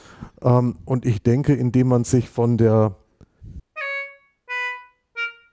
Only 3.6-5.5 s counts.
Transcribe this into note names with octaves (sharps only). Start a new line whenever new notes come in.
D#5
C#5
B4
A#4